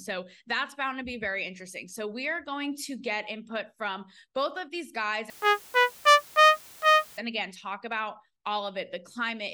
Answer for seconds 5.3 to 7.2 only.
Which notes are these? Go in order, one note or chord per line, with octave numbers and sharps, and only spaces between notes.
G#4
B4
D5
D#5
D#5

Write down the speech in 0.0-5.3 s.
So that's bound to be very interesting. So we are going to get input from both of these guys.